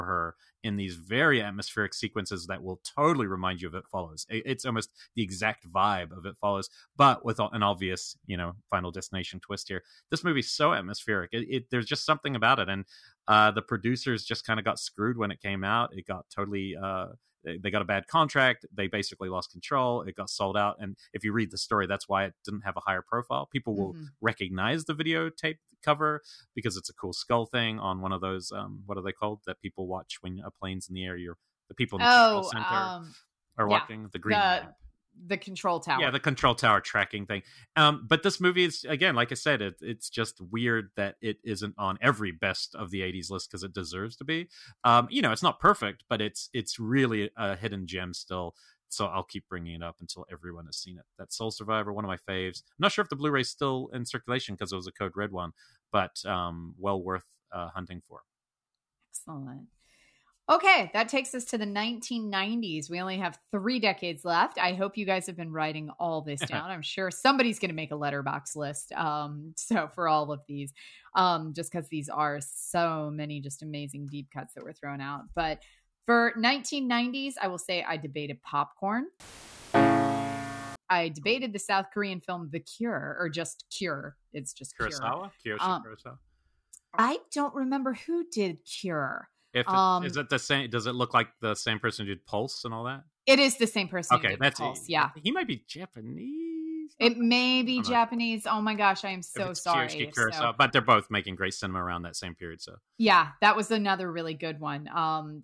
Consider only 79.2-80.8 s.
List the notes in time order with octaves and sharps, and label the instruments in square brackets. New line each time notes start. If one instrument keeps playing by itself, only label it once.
[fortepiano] A2 C#3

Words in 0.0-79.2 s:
her in these very atmospheric sequences that will totally remind you of It Follows. It's almost the exact vibe of It Follows, but with an obvious, you know, Final Destination twist here. This movie's so atmospheric. It, it, there's just something about it, and uh, the producers just kind of got screwed when it came out. It got totally. Uh, they got a bad contract. They basically lost control. It got sold out. And if you read the story, that's why it didn't have a higher profile. People will mm-hmm. recognize the videotape cover because it's a cool skull thing on one of those. Um, what are they called that people watch when a plane's in the air? You're the people in the oh, center um, are yeah, watching the green. The, the control tower. Yeah, the control tower tracking thing. Um, but this movie is again, like I said, it, it's just weird that it isn't on every best of the '80s list because it deserves to be. Um, you know, it's not perfect, but it's it's really a hidden gem still. So I'll keep bringing it up until everyone has seen it. That Sole Survivor, one of my faves. I'm not sure if the Blu-ray's still in circulation because it was a Code Red one, but um, well worth uh, hunting for. Excellent. Okay, that takes us to the 1990s. We only have three decades left. I hope you guys have been writing all this down. I'm sure somebody's going to make a Letterboxd list. Um, so for all of these, um, just because these are so many just amazing deep cuts that were thrown out. But for 1990s, I will say I debated popcorn.